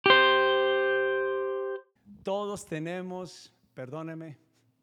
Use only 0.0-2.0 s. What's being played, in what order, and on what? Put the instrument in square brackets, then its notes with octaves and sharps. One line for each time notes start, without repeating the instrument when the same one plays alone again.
[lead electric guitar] G4 C5